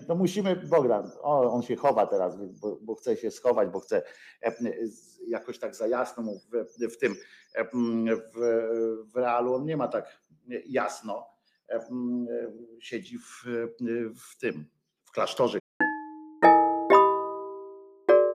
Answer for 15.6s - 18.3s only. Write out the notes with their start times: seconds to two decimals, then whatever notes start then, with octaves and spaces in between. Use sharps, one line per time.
15.80 D#4
16.42 E4 A4 A#4 D#5 G#5
16.90 G4 D#5 B5 D#6
18.09 F#4 G#4 A#4 D5